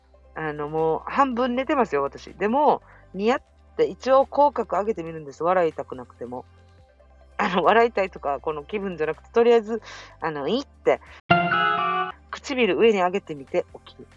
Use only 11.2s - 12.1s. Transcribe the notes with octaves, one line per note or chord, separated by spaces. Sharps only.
F3 F5 F6
G#4 E6 F#6
F#4 D6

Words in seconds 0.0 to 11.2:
あの、もう半分寝てますよ、私。でも、ニヤって一応口角上げてみるんです。笑いたくなくても。あの、笑いたいとか、この気分じゃなくて、とりあえず、あの、いいって、